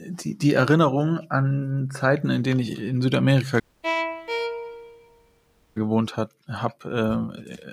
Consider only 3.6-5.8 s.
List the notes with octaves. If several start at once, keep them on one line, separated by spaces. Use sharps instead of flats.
E4
A#4